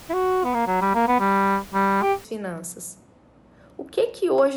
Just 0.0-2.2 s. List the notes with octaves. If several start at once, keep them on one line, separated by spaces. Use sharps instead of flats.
E4
F#4
B3
A#3
F#3
G3
A#3
B3
G3
G3
G4